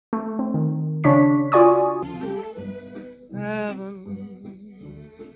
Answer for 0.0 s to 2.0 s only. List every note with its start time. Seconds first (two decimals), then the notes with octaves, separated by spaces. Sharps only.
0.13 A3
0.39 C4
0.54 D#3
1.04 C#3 D4 C#5 C#6 B6
1.52 F4 F#4 D5 G#5 C#6 D#6